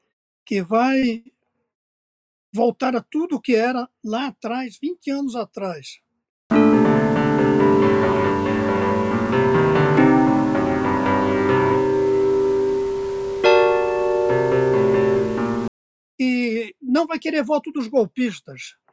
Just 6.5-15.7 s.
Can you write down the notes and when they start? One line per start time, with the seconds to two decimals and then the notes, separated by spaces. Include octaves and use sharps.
6.51 A#2 A3 D4 A4
6.73 C3
6.85 D3
6.95 C3
7.16 D3
7.38 C3
7.60 G2
7.82 A2
8.03 F#2
8.24 G2
8.46 A2
8.68 G2
8.75 A2
8.82 G2
8.89 A2
9.11 A#2
9.32 C3
9.54 D#3
9.75 D3
9.97 C3 C4 D#4 G4
10.26 A2
10.55 F#2
10.84 G2
11.06 G2
11.49 C3
11.71 C3
13.44 F#4 A#4 D5 A5
14.29 C3
14.52 C3
14.73 A2
14.94 A2
15.16 A2
15.37 A#2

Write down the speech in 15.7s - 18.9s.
E não vai querer voto dos golpistas.